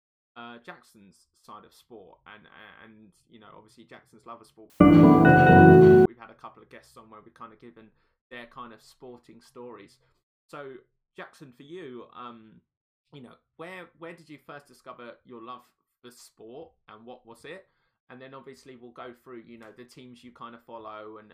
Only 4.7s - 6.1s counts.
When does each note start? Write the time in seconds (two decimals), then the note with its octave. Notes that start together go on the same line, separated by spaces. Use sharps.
4.80 A1 D4
5.02 A2 E3 B3 E4
5.25 F#1 F#4
5.47 F#2 E3 B3 E4 F#4
5.69 A2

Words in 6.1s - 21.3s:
We've had a couple of guests on where we've kind of given their kind of sporting stories. So Jackson, for you, um, you know, where where did you first discover your love for sport, and what was it? And then obviously we'll go through, you know, the teams you kind of follow, and